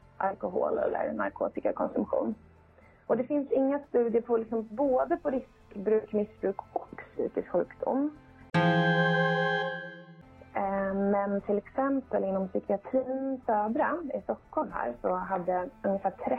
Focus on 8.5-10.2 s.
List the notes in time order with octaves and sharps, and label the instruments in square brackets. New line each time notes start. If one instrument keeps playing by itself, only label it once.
[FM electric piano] E3 [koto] F3 [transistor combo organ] G#4 G5 [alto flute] C5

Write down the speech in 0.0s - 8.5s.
alkohol eller narkotikakonsumtion. Och det finns inga studier på liksom både på riskbruk, missbruk och psykisk sjukdom.